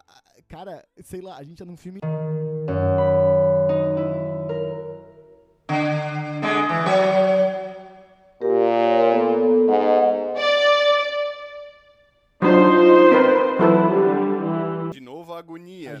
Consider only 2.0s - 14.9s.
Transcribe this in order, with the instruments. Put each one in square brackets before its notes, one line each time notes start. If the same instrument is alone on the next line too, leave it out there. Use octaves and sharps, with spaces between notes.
[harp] D#3
F#2
B5
D#4
E4
A#4
[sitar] D3
D3 G#3
E3
F#3 C#5
[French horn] A#2 [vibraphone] G4 A#4
[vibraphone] A#4 C#5
B3 A4
[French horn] G#2 [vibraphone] D#5 F#5
[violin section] D5
[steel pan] F#3 D4 [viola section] D#4 F4 C5
[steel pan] C4 A#4 B4
[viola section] E3 E4 [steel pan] F#3 A4 B4
[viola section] D3 G3
E3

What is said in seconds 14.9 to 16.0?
De novo a agonia, a né?